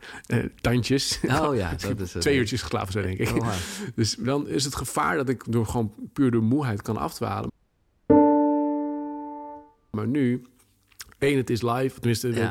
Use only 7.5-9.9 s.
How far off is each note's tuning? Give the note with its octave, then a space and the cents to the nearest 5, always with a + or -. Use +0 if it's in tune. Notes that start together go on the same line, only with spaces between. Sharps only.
D4 +0 A4 +45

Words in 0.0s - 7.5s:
eh, tandjes. Oh ja, dat is het. Twee uurtjes geslapen zo, denk ik. Oh. Dus dan is het gevaar dat ik door gewoon puur door moeheid kan afdwalen.